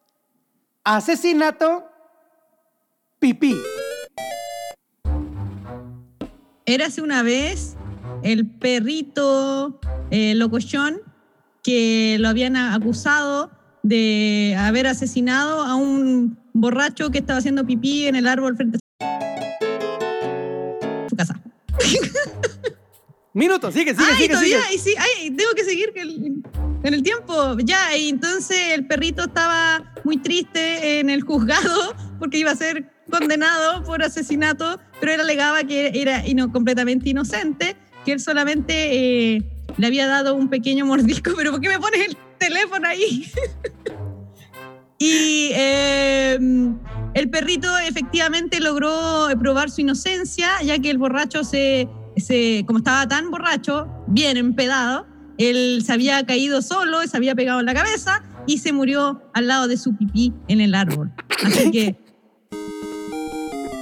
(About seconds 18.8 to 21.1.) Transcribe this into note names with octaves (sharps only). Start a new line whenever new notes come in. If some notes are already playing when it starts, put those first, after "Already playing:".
D#3 G#3 C#4 F#5 A5
E5 G#5
F#5
E5 G#5
E3 A3 C4 A4 C#5
G#4 C5
F#4 A4
C3 F#3 C#4
D#3 A3 C#4